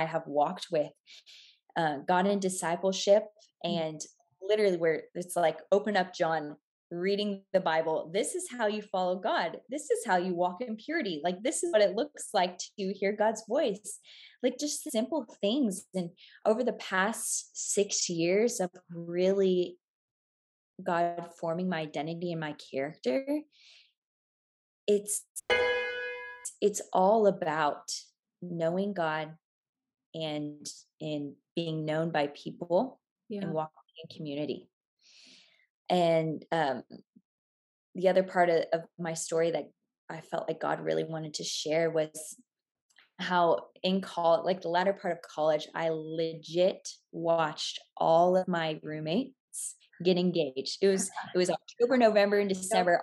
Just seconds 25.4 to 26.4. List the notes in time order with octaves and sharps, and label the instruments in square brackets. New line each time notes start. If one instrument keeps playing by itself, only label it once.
[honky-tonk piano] B4 G#6 C7 F#7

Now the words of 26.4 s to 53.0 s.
it's all about knowing God and in being known by people yeah. and walking in community. And um, the other part of, of my story that I felt like God really wanted to share was how in college, like the latter part of college, I legit watched all of my roommates get engaged. It was it was October, November, and December.